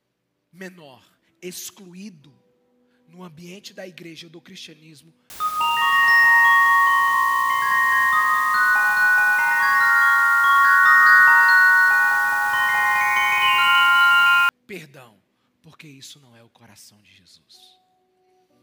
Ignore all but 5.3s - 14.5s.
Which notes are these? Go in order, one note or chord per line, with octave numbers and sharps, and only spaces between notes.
D#6
A#5 F7
C#6 A#6
A#6
A#5 A#6
A#5
C#6
C#6
C6
C6
C6
C6 C7
G#6
C6 A#6
C6 G#6
D#6
D#6
F#6
G#5
F#6
G#5
A#5 C7
A#6
C#6 G#6
A#6
F6
C#6
F6
C#6
A#6
F#6 G#6
D#6 A#6
F#6 G#6
A#5
F#6
F#6
G#5
G#5
G#5
C6 A#6
C7
G#5
C7
G#5
C#7
C6 C#7
D#7
C6 F#7
F7
F6
F#7
F#7
F6 F7
F#7
F6
F7
C6 D#7